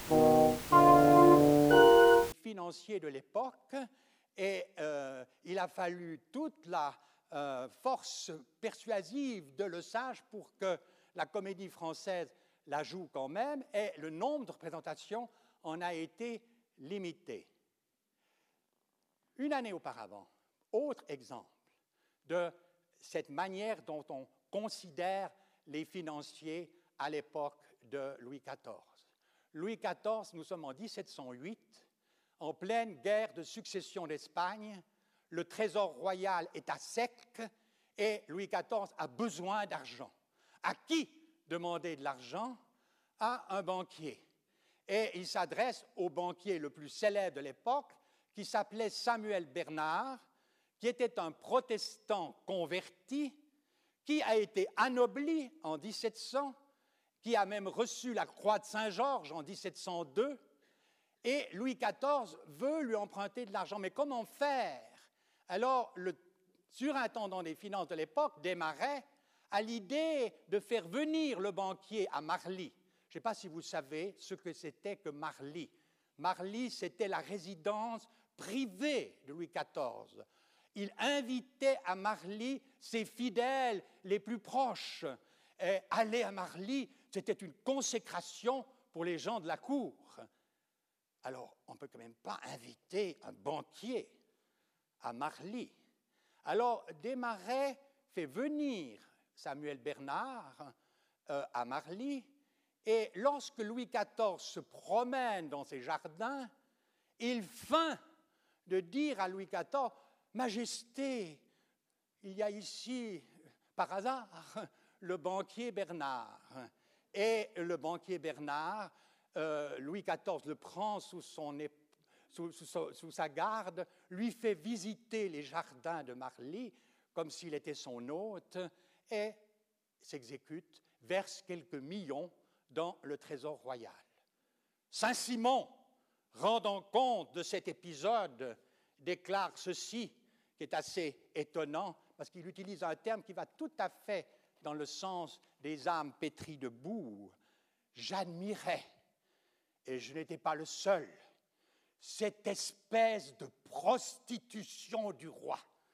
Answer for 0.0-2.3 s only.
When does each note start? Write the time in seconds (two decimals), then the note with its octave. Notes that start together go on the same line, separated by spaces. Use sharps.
0.10 B2 D#3
0.72 E2 B2 D3 F4
1.71 F4 G4 A#4 F#6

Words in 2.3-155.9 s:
financiers de l'époque et euh, il a fallu toute la euh, force persuasive de Le Sage pour que la comédie française la joue quand même et le nombre de représentations en a été limité. Une année auparavant, autre exemple de cette manière dont on considère les financiers à l'époque de Louis XIV. Louis XIV, nous sommes en 1708, en pleine guerre de succession d'Espagne, le trésor royal est à sec et Louis XIV a besoin d'argent. À qui demander de l'argent? À un banquier. Et il s'adresse au banquier le plus célèbre de l'époque, qui s'appelait Samuel Bernard, qui était un protestant converti, qui a été anobli en 1700 qui a même reçu la croix de Saint-Georges en 1702, et Louis XIV veut lui emprunter de l'argent. Mais comment faire? Alors, le surintendant des finances de l'époque, Desmarais, a l'idée de faire venir le banquier à Marly. Je ne sais pas si vous savez ce que c'était que Marly. Marly, c'était la résidence privée de Louis XIV. Il invitait à Marly ses fidèles les plus proches. Et aller à Marly, c'était une consécration pour les gens de la cour. Alors, on ne peut quand même pas inviter un banquier à Marly. Alors, Desmarais fait venir Samuel Bernard euh, à Marly, et lorsque Louis XIV se promène dans ses jardins, il feint de dire à Louis XIV, Majesté, il y a ici, par hasard, le banquier Bernard. Et le banquier Bernard, euh, Louis XIV le prend sous, son, sous, sous, sa garde, lui fait visiter les jardins de Marly comme s'il était son hôte et s'exécute, verse quelques millions dans le trésor royal. Saint-Simon, rendant compte de cet épisode, déclare ceci, qui est assez étonnant, parce qu'il utilise un terme qui va tout à fait dans le sens des âmes pétries de boue, j'admirais, et je n'étais pas le seul, cette espèce de prostitution du roi,